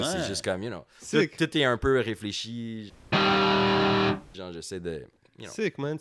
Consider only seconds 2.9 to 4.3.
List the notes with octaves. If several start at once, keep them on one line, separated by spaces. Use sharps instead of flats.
D#3 G3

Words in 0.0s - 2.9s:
Ouais. c'est juste comme, you know. Tout est un peu réfléchi.